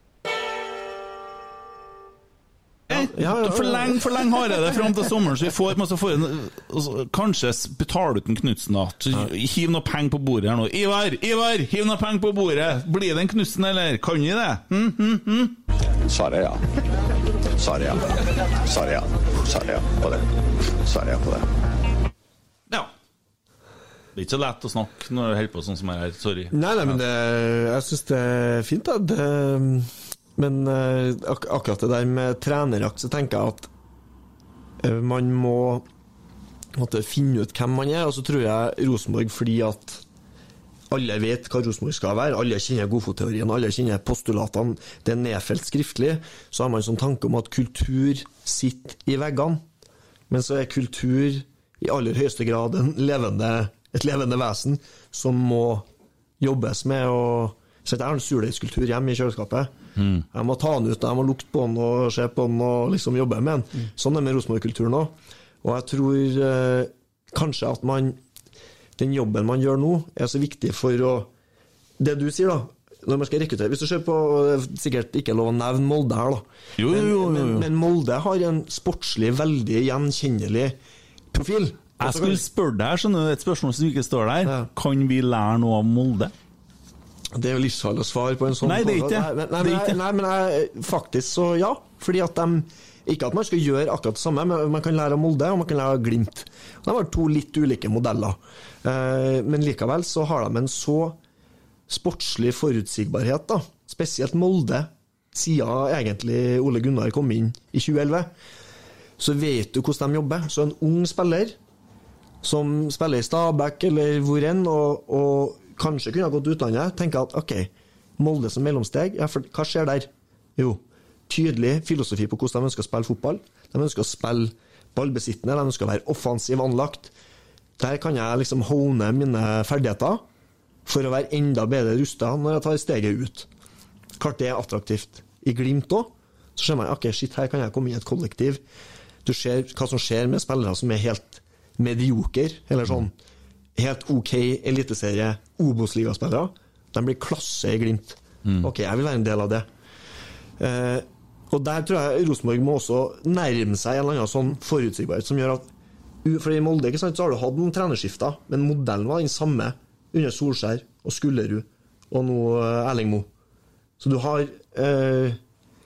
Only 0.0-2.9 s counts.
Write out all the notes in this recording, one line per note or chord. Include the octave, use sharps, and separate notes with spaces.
G3 A#3 A4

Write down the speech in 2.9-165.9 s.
Ja, ja, ja, ja. Forleng, forleng har jeg det fram til sommeren, så vi får, så får en, altså, Kanskje betaler ut en Knutsen, da. Så Hiv noe penger på bordet her nå. Ivar! Ivar! Hiv noe penger på bordet! Blir det en Knutsen, eller? Kan vi det? Hm, hm, hm? Svaret er ja. Svaret er ja. Svaret er ja. Svaret er ja på det. Svaret er ja på det. Ja. Det er ikke så lett å snakke når du holder på sånn som jeg her, Sorry. Nei, nei, men det, jeg syns det er fint, da. Det, men eh, ak akkurat det der med trenerjakt, så tenker jeg at eh, man må måtte finne ut hvem man er. Og så tror jeg Rosenborg fordi at alle vet hva Rosenborg skal være, alle kjenner godfotteorien, alle kjenner postulatene, det er nedfelt skriftlig, så har man sånn tanke om at kultur sitter i veggene. Men så er kultur i aller høyeste grad en levende, et levende vesen som må jobbes med. Og, så jeg har en surdeigskultur hjemme i kjøleskapet. Jeg må ta den ut, jeg må lukte på den og se på den og liksom jobbe med den. Sånn er det med Rosenborg-kulturen òg. Og jeg tror eh, kanskje at man Den jobben man gjør nå, er så viktig for å Det du sier, da. Når man skal rekruttere Hvis du ser på det er Sikkert ikke lov å nevne Molde her, da. Jo, jo, Men, jo, men, men, men Molde har en sportslig, veldig gjenkjennelig profil. Jeg skulle spørre deg, skjønner du, et spørsmål som ikke står der. Ja. Kan vi lære noe av Molde? Det er jo livsfarlig å svare på en sånn Nei, det er ikke det. Nei, nei, det. nei, men jeg, faktisk så ja. Fordi at de Ikke at man skal gjøre akkurat det samme, men man kan lære av Molde og man kan lære av Glimt. De har to litt ulike modeller. Eh, men likevel så har de en så sportslig forutsigbarhet, da. Spesielt Molde, siden egentlig Ole Gunnar kom inn i 2011. Så vet du hvordan de jobber. Så en ung spiller som spiller i Stabæk eller hvor enn, og, og kanskje kunne ha gått utlandet, tenker at ok, Molde som mellomsteg, ja, for hva skjer der? Jo, tydelig filosofi på hvordan de ønsker å spille fotball. De ønsker å spille ballbesittende, de ønsker å være offensiv anlagt. Der kan jeg liksom hone mine ferdigheter for å være enda bedre rusta når jeg tar steget ut. Klart det er attraktivt. I Glimt òg, så ser man ok, shit, her kan jeg komme inn i et kollektiv. Du ser hva som skjer med spillere som er helt medioker, eller sånn helt ok eliteserie Obos-ligaspillere. De blir klasse i Glimt. Ok, jeg vil være en del av det. Eh, og der tror jeg Rosenborg må også nærme seg en eller annen sånn forutsigbarhet som gjør at For i Molde ikke sant, så har du hatt noen trenerskifter, men modellen var den samme under Solskjær og Skullerud og nå eh, Erling Moe. Så du har eh,